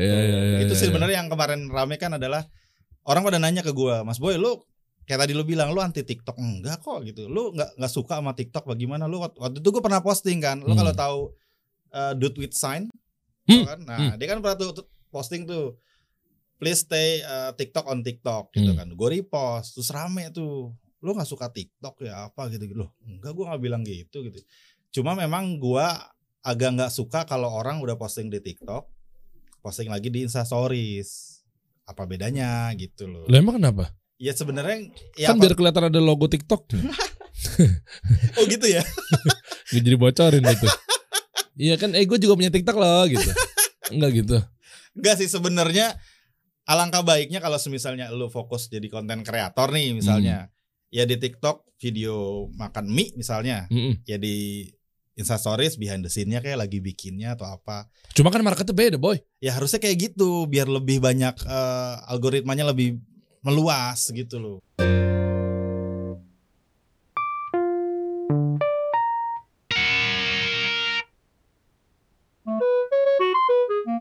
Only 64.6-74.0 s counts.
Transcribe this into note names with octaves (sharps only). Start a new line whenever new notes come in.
F#2 F4 A#4 C5 D5
D6
F4
D3
D5
A#5
A#4 F#5
A3
B4
C#5
C#5
F#4
C6
B4
G#4
A#3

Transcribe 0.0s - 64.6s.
Iya, iya, iya, itu iya, sih iya. sebenarnya yang kemarin rame kan adalah orang pada nanya ke gua, "Mas Boy, lu kayak tadi lu bilang lu anti TikTok." Enggak kok gitu. Lu enggak enggak suka sama TikTok bagaimana? Lu waktu itu gua pernah posting kan. Lu Hmm. kalau tahu uh, Dude with Sign Hmm. kan? Nah, dia kan pernah tuh, posting tuh Please stay uh, TikTok on TikTok gitu Hmm. kan. Gue repost terus rame tuh. Lu nggak suka TikTok ya apa gitu gitu. Loh, enggak gua nggak bilang gitu gitu. Cuma memang gua agak nggak suka kalau orang udah posting di TikTok, posting lagi di Insta Stories. Apa bedanya gitu loh. Lah emang kenapa? Ya sebenarnya ya kan apa- biar kelihatan ada logo TikTok. oh gitu ya. Jadi bocorin gitu. Iya kan, eh gue juga punya TikTok loh gitu. Enggak gitu. Enggak sih sebenarnya alangkah baiknya kalau misalnya lu fokus jadi konten kreator nih misalnya. Ya di TikTok video makan mie misalnya, Mm-mm. ya di Insta Stories behind the scene-nya kayak lagi bikinnya atau apa. Cuma kan marketnya beda boy. Ya harusnya kayak gitu biar lebih banyak eh, algoritmanya lebih meluas gitu loh.